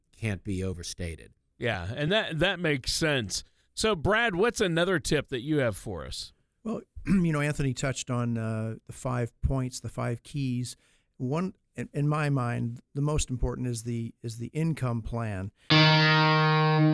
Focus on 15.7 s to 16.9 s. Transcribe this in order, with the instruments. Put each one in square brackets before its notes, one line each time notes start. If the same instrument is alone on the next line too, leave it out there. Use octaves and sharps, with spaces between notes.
[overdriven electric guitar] D#3